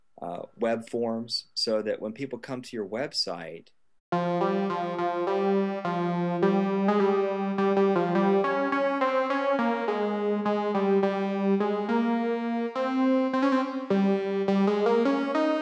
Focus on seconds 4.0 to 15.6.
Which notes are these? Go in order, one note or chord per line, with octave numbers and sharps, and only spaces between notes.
F3
G3
F3
F3
G3
F3
G3
G#3
G3
G3
G3
F3
G3
C#4
C#4
C4
C#4
A#3
G#3
G#3
G3
G3
G#3
A#3
C4
C4
C#4
C4
G3
G3
G#3
A#3
C#4
D#4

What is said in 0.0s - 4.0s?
uh, web forms so that when people come to your website,